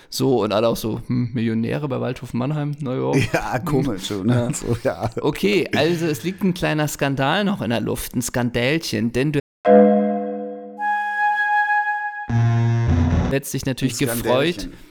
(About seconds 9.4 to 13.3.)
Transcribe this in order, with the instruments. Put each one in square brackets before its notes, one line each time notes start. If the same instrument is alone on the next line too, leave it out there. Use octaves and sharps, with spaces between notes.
[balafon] G#3 D4 B4 D#5 F5
[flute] G#5
[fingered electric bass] A#2
F2 D3 A3 B3
F#1 E2 F#3